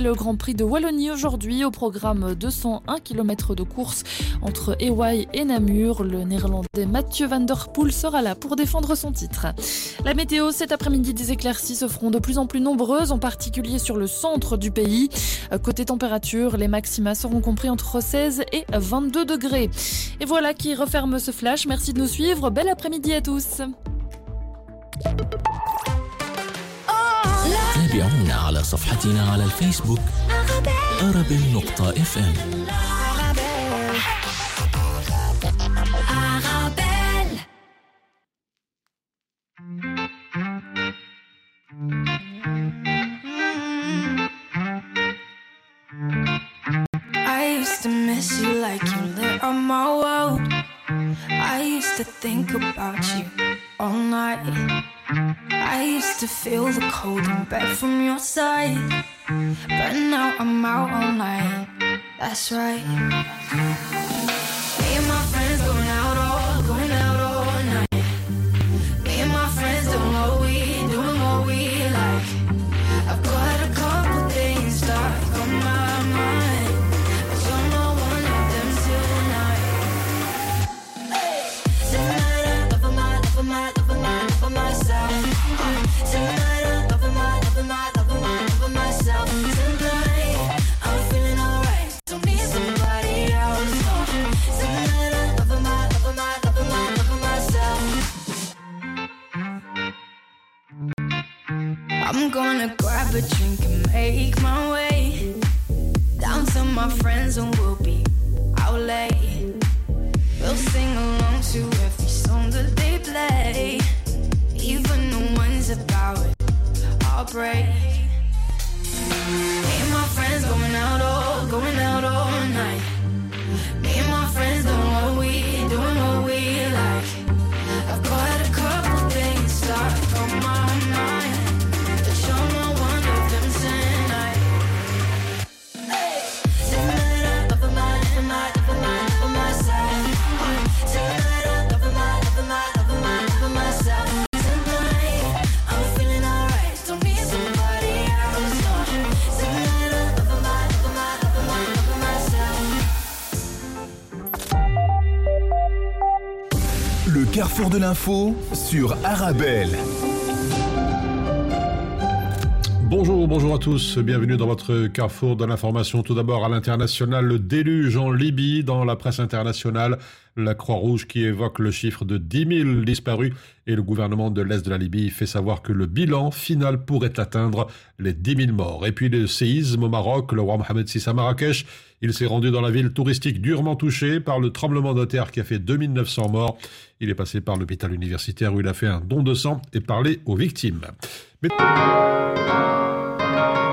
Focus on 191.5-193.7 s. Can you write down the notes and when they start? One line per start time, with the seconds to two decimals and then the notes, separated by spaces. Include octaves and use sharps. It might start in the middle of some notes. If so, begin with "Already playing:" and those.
Already playing: G#4
191.59 F#4 A#4
191.76 C#3 G#3 G#4 C5
192.36 C5
192.47 C#3 F#3 A#3 A#4 C#5
193.19 C#3 G#3 C5 D#5
193.33 A#4 C#5 D#5
193.55 A#4 C#5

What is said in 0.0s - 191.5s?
le Grand Prix de Wallonie aujourd'hui. Au programme 201 km de course entre Ewai et Namur. Le néerlandais Mathieu Van Der Poel sera là pour défendre son titre. La météo, cet après-midi, des éclaircies se feront de plus en plus nombreuses, en particulier sur le centre du pays. Côté température, les maxima seront compris entre 16 et 22 degrés. Et voilà qui referme ce flash Merci de nous suivre. Bel après-midi à tous. تابعونا على صفحتنا على الفيسبوك أرابيل نقطة اف ام I used to miss you like you lit on my world. I used to think about you all night. I used to feel the cold in bed from your side. But now I'm out all night. That's right. Me and my friends going out all, going out I'm gonna grab a drink and make my way down to my friends, and we'll be out late. We'll sing along to every song that they play, even the ones about heartbreak. Me and my friends going out all, going out all night. Me and my friends doing what we, doing what we like. I've got a couple things stuck on carrefour de l'info sur Arabelle. Bonjour, bonjour à tous, bienvenue dans votre carrefour de l'information. Tout d'abord à l'international, le déluge en Libye dans la presse internationale, la Croix-Rouge qui évoque le chiffre de 10 000 disparus et le gouvernement de l'Est de la Libye fait savoir que le bilan final pourrait atteindre les 10 000 morts. Et puis le séisme au Maroc, le roi Mohamed VI à Marrakech, il s'est rendu dans la ville touristique durement touchée par le tremblement de terre qui a fait 2900 morts. Il est passé par l'hôpital universitaire où il a fait un don de sang et parlé aux victimes. Mais